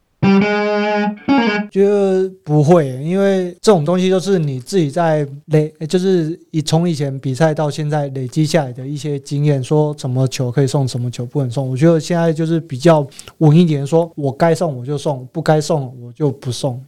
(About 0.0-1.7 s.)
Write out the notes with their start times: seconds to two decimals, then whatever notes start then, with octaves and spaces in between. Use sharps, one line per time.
0.24 G3
0.42 G#3
1.29 C#4
1.38 A#3
1.47 G#3